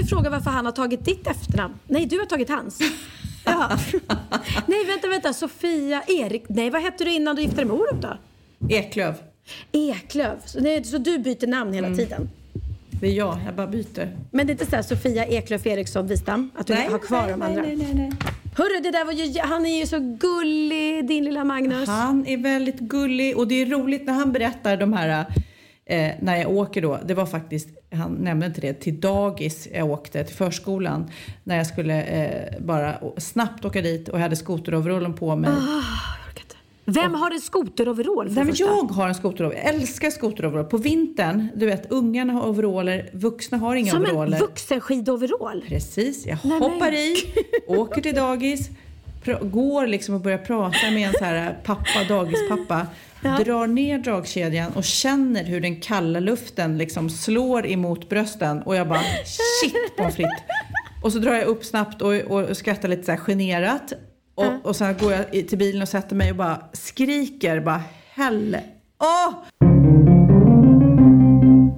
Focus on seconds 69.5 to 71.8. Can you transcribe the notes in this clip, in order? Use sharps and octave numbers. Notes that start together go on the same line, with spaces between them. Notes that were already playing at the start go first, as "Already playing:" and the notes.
C#2 C#3 F3
D#3
F3
D#2 C#3 G3
G#3
A#3
C4
C#4
C2 C3 C4
C4
C4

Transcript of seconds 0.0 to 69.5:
fråga varför han har tagit ditt efternamn. Nej, du har tagit hans. Ja. Nej, vänta, vänta. Sofia Erik. Nej, vad hette du innan du gifte dig med Orup då? Eklöv. Eklöv. Så, nej, så du byter namn hela Mm. tiden? Det är jag, jag bara byter. Men det är inte så här Sofia Eklöf Eriksson Wistam? Att du har kvar nej, de nej, andra? nej, nej, nej. Hörru, det där var ju, han är ju så gullig, din lilla Magnus. Han är väldigt gullig och det är roligt när han berättar de här eh, när jag åker då. Det var faktiskt, han nämnde inte det, till dagis jag åkte, till förskolan. När jag skulle eh, bara snabbt åka dit och jag hade skoteroverallen på mig. Vem har en skoteroverall Nej, men jag har en skoteroverall. Jag älskar skoteroverall. På vintern, du vet, ungarna har overaller, vuxna har inga Som en overaller. vuxenskidoverall? Precis, jag Nej, hoppar men i, åker till dagis, går liksom och börjar prata med en så här pappa, dagispappa. Drar ner dragkedjan och känner hur den kalla luften liksom slår emot brösten. Och jag bara, shit pommes frites. Och så drar jag upp snabbt och, och skrattar lite så här generat. Och, och sen går jag till bilen och sätter mig och bara skriker bara hell. Åh!